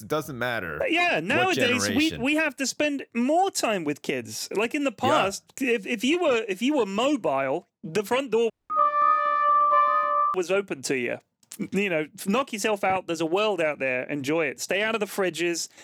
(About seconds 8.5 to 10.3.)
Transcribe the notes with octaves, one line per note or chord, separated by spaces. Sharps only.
D#6
D5 D6
D#6
D6
D6
D6
D5 C6
D#6
D6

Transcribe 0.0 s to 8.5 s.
It doesn't matter. Uh, yeah, nowadays we, we have to spend more time with kids. Like in the past, if, if you were if you were mobile, the front door